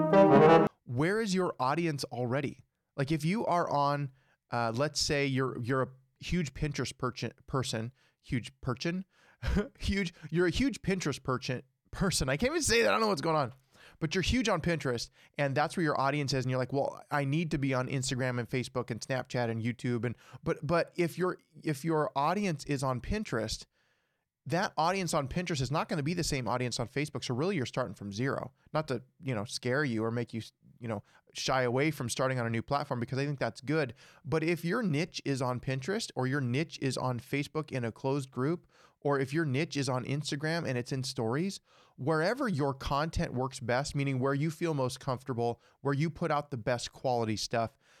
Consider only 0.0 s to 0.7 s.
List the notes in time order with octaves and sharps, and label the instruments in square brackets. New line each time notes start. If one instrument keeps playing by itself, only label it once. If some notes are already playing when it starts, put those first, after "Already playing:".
Already playing: [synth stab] E3 D#4
[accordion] G3 [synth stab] G4
[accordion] C#3
[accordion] D#3 [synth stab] G#3
[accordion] E3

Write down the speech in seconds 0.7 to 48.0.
where is your audience already? Like if you are on, uh, let's say you're you're a huge Pinterest person, person huge person, huge, you're a huge Pinterest person, person. I can't even say that. I don't know what's going on but you're huge on Pinterest and that's where your audience is and you're like, "Well, I need to be on Instagram and Facebook and Snapchat and YouTube and but but if your if your audience is on Pinterest, that audience on Pinterest is not going to be the same audience on Facebook. So really you're starting from zero. Not to, you know, scare you or make you, you know, shy away from starting on a new platform because I think that's good. But if your niche is on Pinterest or your niche is on Facebook in a closed group or if your niche is on Instagram and it's in stories, wherever your content works best, meaning where you feel most comfortable, where you put out the best quality stuff,